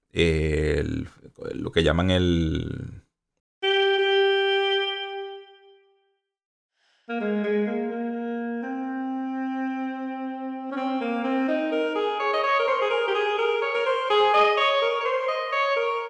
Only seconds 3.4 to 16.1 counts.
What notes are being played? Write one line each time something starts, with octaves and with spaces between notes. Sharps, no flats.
G4
G4
A#3
G#3
G#3
A#3
A#3
C4
C#4
C4
A#3
C4
D#4
A#4
G#4
C#5
D#5
C#5
A#4
C5
G#4
A#4
G4
G#4
A#4
C#5
A#4
C5
G#4
D#5
C#5
A#4
C#5
C5
D#5
C#5
A#4